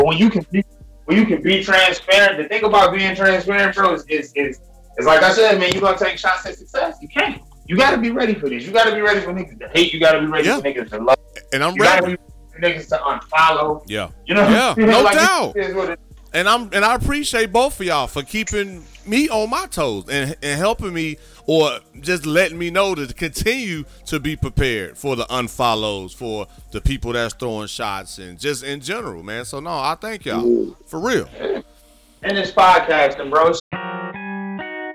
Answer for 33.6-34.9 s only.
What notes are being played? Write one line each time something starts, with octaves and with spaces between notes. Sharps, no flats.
F3 F#3 F#4 G4 A#4
G3 G#5
D#4 F#4 F#5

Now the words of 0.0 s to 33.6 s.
But when you can be, when you can be transparent, the thing about being transparent, bro, is is is, is like I said, man. You are gonna take shots at success. You can't. You got to be ready for this. You got to be ready for niggas to hate. You got to be ready Yeah. for niggas to love. and I'm You ready. be ready for niggas to unfollow. Yeah. You know? Yeah, no Like, doubt. it is what it- And I'm and I appreciate both of y'all for keeping me on my toes and, and helping me or just letting me know to continue to be prepared for the unfollows, for the people that's throwing shots and just in general, man. So no, I thank y'all. For real. And this podcasting, bro.